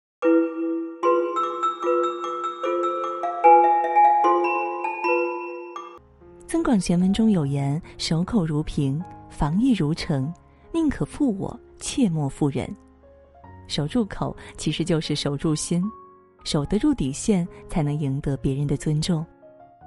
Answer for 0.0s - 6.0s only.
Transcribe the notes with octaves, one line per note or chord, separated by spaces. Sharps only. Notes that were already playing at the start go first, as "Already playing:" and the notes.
E4 B4 D6
F4 G#4 B4 C6
E6
D6
E6
F4 B4 D6
E6
D6
E6
F4 A4 C5 D6
E6
D6
F5
F4 B4 G#5
E5
E5
G#5
F5
F4 A4 C5 C6
B5
A5
F4 B4 B5
D6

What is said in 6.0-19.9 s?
《增广贤文》中有言：“守口如瓶，防意如城。宁可负我，切莫负人。”守住口，其实就是守住心，守得住底线，才能赢得别人的尊重。